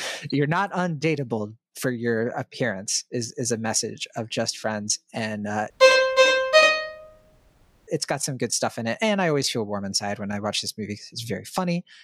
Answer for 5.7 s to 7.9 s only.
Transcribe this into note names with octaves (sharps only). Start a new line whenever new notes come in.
C5
C5
D#5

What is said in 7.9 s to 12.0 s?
it's got some good stuff in it and i always feel warm inside when i watch this movie it's very funny